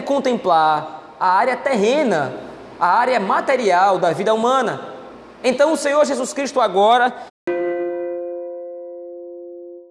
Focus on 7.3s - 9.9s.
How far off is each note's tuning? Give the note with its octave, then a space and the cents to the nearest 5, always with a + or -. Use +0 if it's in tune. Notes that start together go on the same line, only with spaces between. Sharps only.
F4 +0 C5 +0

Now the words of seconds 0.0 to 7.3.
contemplar a área terrena, a área material da vida humana. Então, o Senhor Jesus Cristo, agora,